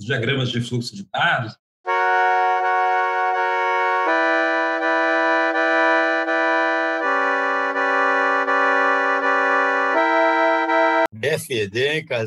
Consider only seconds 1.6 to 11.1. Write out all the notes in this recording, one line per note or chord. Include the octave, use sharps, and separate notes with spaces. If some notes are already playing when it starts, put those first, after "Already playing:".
F#4 A#4 C#5 F#5
F#4 A#4 C#5 F#5
F#4 A#4 C#5 F#5
E4 B4 D5 G5
E4 B4 D5 G5
E4 B4 D5 G5
E4 B4 D5 G5
C#4 G4 B4 D5
C#4 G4 B4 D5
C#4 G4 B4 D5
C#4 G4 B4 D5
E4 A#4 E5 G5
E4 A#4 E5 G5